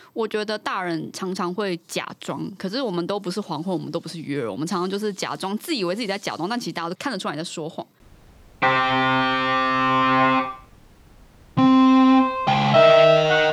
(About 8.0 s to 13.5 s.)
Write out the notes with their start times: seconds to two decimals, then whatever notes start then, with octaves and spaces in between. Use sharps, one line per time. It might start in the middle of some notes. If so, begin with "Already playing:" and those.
8.63 C4 G4
11.58 C4 C5
12.48 C#2 G5
12.74 A#4 D#5 E5
13.30 F#5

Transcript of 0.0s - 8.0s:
我觉得大人常常会假装，可是我们都不是黄昏，我们都不是约儿，我们常常就是假装，自以为自己在假装，但其实大家都看得出来你在说谎。